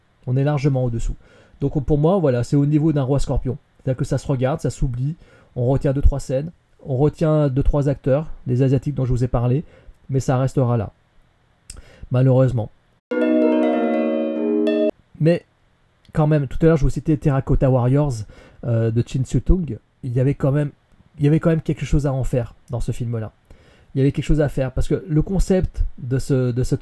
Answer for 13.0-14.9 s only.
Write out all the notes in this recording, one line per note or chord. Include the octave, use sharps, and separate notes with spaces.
B3 D#4 F#4 B4
D#5
A#4
C#5
F5
A#3 D#4 F#4 D#5
C#5
C#5
A#3 D#4 G#4
D#5